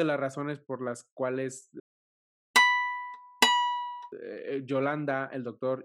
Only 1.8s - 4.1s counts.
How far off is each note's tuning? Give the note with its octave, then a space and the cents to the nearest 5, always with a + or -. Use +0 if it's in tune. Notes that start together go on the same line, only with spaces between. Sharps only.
B5 +0
B5 -25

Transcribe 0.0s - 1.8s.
las razones por las cuales